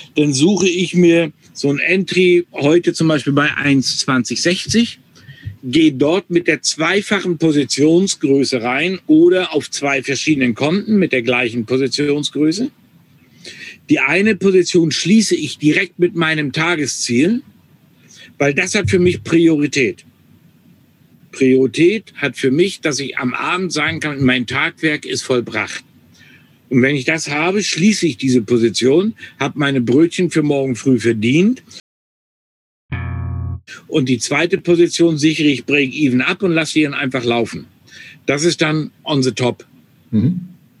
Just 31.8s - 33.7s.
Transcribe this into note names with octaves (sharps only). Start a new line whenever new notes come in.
F2 B2